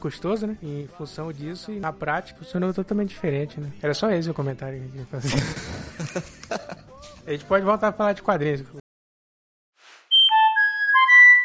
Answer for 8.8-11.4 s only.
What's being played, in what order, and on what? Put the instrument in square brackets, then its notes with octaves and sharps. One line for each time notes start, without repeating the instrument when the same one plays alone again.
[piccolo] G7
A5
G#6
C6
B6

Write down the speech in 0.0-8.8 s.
custoso, né? Em função disso e na prática funcionou totalmente diferente, né? Era só esse o comentário que a gente ia fazer. A gente pode voltar a falar de quadrinhos.